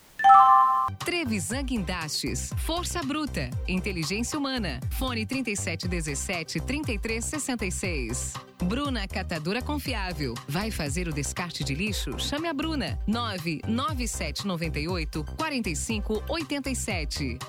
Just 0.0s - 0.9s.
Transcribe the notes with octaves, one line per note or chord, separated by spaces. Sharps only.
G5 C6 D6 E6 A6